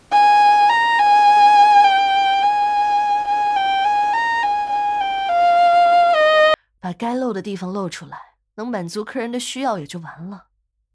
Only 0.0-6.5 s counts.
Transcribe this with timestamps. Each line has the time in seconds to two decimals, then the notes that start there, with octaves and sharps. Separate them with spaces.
0.12 G#5
0.70 A#5
0.99 G#5
1.84 G5
2.42 G#5
3.28 G#5
3.56 G5
3.85 G#5
4.13 A#5
4.43 G#5
4.71 G#5
5.00 G5
5.29 F5
6.14 D#5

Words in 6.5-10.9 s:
把该露的地方露出来，能满足客人的需要也就完了。